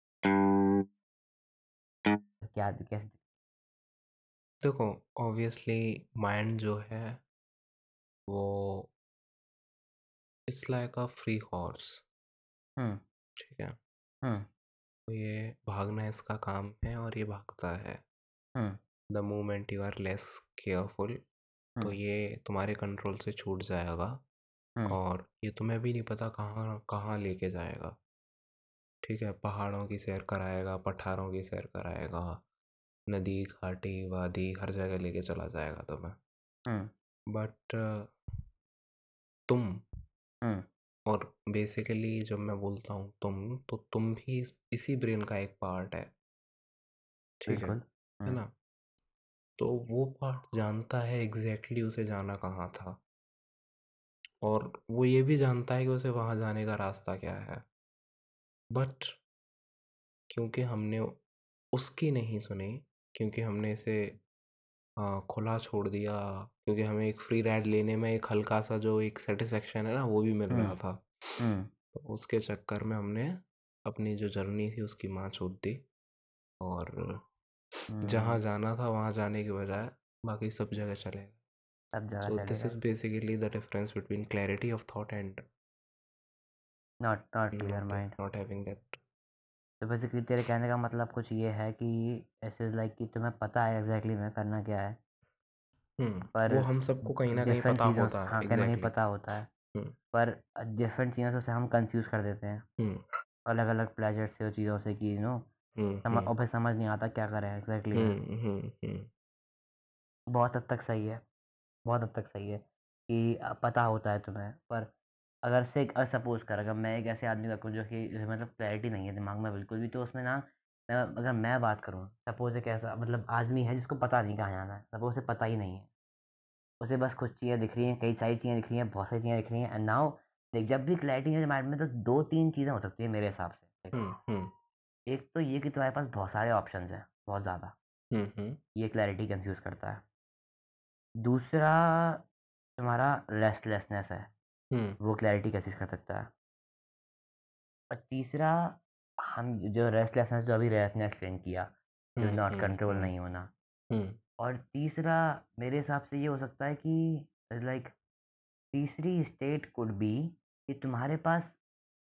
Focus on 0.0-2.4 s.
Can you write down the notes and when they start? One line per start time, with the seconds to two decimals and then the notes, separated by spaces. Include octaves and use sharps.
0.25 G2
2.06 G#2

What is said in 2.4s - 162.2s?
क्या कैसे? देखो ऑब्वियसली माइंड जो है वो it's like a free horse ठीक है? हम्म। तो ये भागना इसका काम है और ये भागता है। हम्म। The moment you are less careful तो ये तुम्हारे कंट्रोल से छूट जाएगा और ये तुम्हें भी नहीं पता कहाँ कहाँ लेके जाएगा। ठीक है पहाड़ों की सैर कराएगा पठारों की सैर कराएगा नदी घाटी वादी हर जगह लेके चला जाएगा तुम्हें। बट तुम और बेसिकली जब मैं बोलता हूँ तुम तो तुम भी इस, इसी ब्रेन का एक पार्ट है। ठीक है है। ना? तो वो पार्ट जानता है एग्जैक्टली उसे जाना कहाँ था। और वो ये भी जानता है कि उसे वहाँ जाने का रास्ता क्या है। बट क्योंकि हमने उसकी नहीं सुनी क्योंकि हमने इसे आ, खुला छोड़ दिया क्योंकि हमें एक फ्री राइड लेने में एक हल्का सा जो एक सेटिस्फेक्शन है ना वो भी मिल रहा हम्म था। हम्म। तो उसके चक्कर में हमने अपनी जो जर्नी थी उसकी माँ छूट दी। और जहाँ हम्म। जाना था वहाँ जाने के बजाय बाकी सब जगह चले गए। सब जगह चले this गए। is basically the difference between clarity of thought not not clear mind not having that तो बेसिकली तेरे कहने का मतलब कुछ ये है कि ऐसे लाइक कि तुम्हें पता है एग्जैक्टली exactly मैं करना क्या है। हम्म पर वो हम सबको कहीं ना कहीं पता चीज़ों होता है हाँ कहीं ना कहीं एग्जैक्टली पता होता है। हम्म। पर डिफरेंट चीज़ों से उसे हम कंफ्यूज कर देते हैं। हम्म। अलग अलग प्लेजर से और चीज़ों से कि यू नो हम्म हम्म। और फिर समझ नहीं आता क्या करें एग्जैक्टली में हम्म हम्म हम्म। बहुत हद तक सही है बहुत हद तक सही है कि पता होता है तुम्हें पर अगर से सपोज़ कर अगर मैं एक ऐसे आदमी का जो कि मतलब क्लैरिटी नहीं है दिमाग में बिल्कुल भी तो उसमें ना मैं अगर मैं बात करूँ सपोज़ एक ऐसा मतलब आदमी है जिसको पता नहीं कहाँ जाना है सपोज़ उसे पता ही नहीं है। उसे बस कुछ चीज़ें दिख रही हैं कई सारी चीज़ें दिख रही हैं बहुत सारी चीज़ें दिख रही हैं एंड नाउ देख जब भी क्लैरिटी है माइंड में तो दो तीन चीज़ें हो सकती है मेरे हिसाब से हम्म हम्म। एक तो ये कि तुम्हारे पास बहुत सारे ऑप्शन हैं बहुत ज़्यादा। हम्म ये क्लैरिटी कंफ्यूज करता है। दूसरा तुम्हारा रेस्टलेसनेस है। हम्म वो क्लैरिटी कंफ्यूज कर सकता है? और तीसरा हम जो रेस्टलेसनेस जो अभी रेस ने एक्सप्लेन किया जो हम्म, नॉट हम्म, कंट्रोल हम्म, नहीं होना। हम्म और तीसरा मेरे हिसाब से ये हो सकता है कि लाइक तीसरी स्टेट कुड बी कि तुम्हारे पास